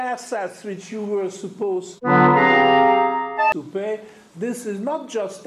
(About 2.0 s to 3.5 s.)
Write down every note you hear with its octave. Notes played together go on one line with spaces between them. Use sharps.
D3 F#3 B3 D4 F4 B4
C4 G4 G#4 F5 A#5
D#5 A5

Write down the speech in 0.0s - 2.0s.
assets which you were supposed